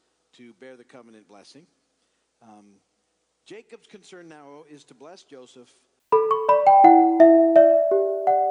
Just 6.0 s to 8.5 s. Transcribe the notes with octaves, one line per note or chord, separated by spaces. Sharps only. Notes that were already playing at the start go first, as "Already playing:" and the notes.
A4 B5
C#6
D5 B5
G5
E4 F#5
E4 E5
D5 E5
G4
D5 F#5